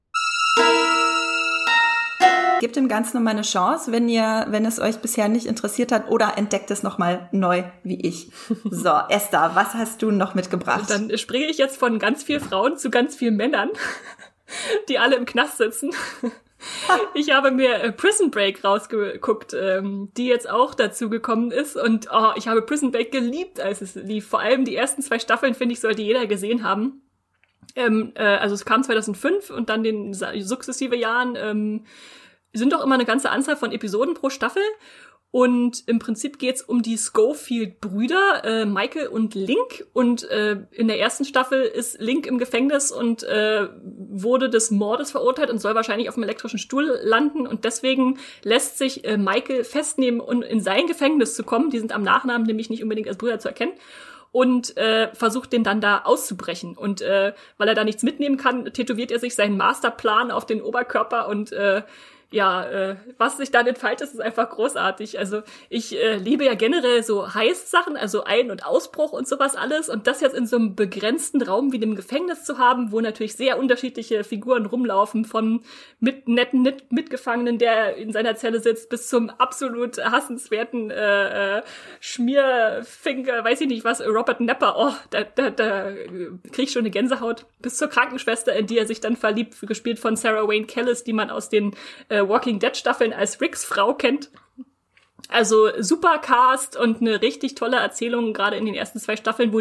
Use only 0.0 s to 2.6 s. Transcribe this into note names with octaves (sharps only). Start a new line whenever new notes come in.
E6 F6
E4 A#4
A#5
F4 F#4 E5